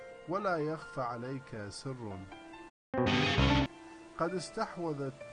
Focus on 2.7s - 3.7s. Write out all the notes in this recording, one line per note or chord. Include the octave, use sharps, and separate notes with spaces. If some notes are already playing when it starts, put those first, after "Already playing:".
B2 C4
G2 B2 D3
G#4 F5
C2 C3 C#4
D4 A5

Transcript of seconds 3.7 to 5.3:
قد استحوذت